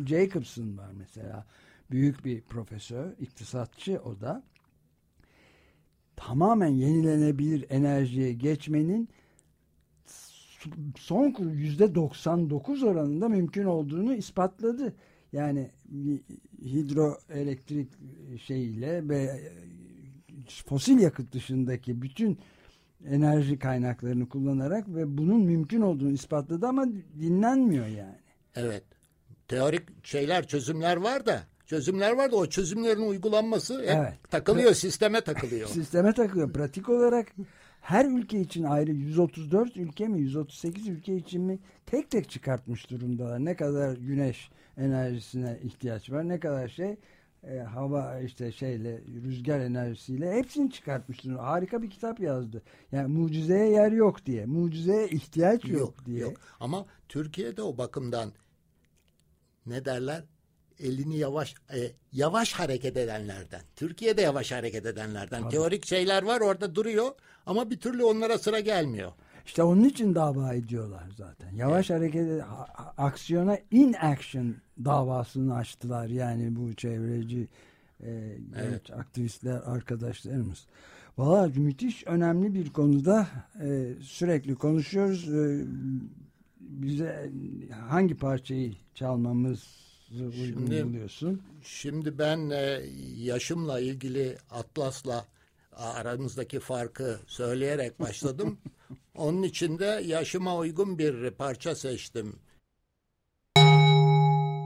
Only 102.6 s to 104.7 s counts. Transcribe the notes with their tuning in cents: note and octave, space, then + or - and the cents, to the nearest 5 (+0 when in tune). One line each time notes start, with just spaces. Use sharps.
D3 +45 G#5 +0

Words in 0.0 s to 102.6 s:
Jacobson var mesela. Büyük bir profesör, iktisatçı o da. Tamamen yenilenebilir enerjiye geçmenin son yüzde 99 oranında mümkün olduğunu ispatladı. Yani hidroelektrik şeyiyle ve fosil yakıt dışındaki bütün enerji kaynaklarını kullanarak ve bunun mümkün olduğunu ispatladı ama dinlenmiyor yani. Evet. Teorik şeyler, çözümler var da çözümler var da o çözümlerin uygulanması evet. takılıyor, sisteme takılıyor. sisteme takılıyor. Pratik olarak her ülke için ayrı 134 ülke mi 138 ülke için mi tek tek çıkartmış durumdalar. Ne kadar güneş enerjisine ihtiyaç var ne kadar şey e, hava işte şeyle rüzgar enerjisiyle hepsini çıkartmış durumda. Harika bir kitap yazdı. Yani mucizeye yer yok diye. Mucizeye ihtiyaç yok, yok diye. Yok. Ama Türkiye'de o bakımdan ne derler? Elini yavaş e, yavaş hareket edenlerden. Türkiye'de yavaş hareket edenlerden. Tabii. Teorik şeyler var orada duruyor ama bir türlü onlara sıra gelmiyor. İşte onun için dava ediyorlar zaten. Yavaş evet. hareket aksiyona in action davasını açtılar yani bu çevreci e, evet. aktivistler arkadaşlarımız. Valla müthiş önemli bir konuda e, sürekli konuşuyoruz. E, bize hangi parçayı çalmamız şimdi, buluyorsun? Şimdi ben e, yaşımla ilgili Atlas'la aramızdaki farkı söyleyerek başladım. Onun için de yaşıma uygun bir parça seçtim.